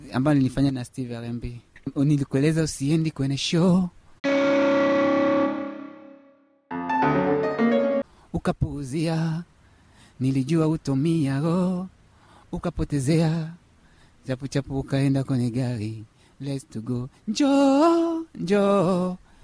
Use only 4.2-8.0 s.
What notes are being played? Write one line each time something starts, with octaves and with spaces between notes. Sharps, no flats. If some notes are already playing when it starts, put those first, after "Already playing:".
C#4 D#4
F2
A5
D2
F#2
D3
D#5
A#3
C#5
C#4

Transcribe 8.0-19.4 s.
ukapuuzia nilijua utomia ro ukapotezea chapuchapu ukaenda kwenye gari. Let's to go. Njoo njoo.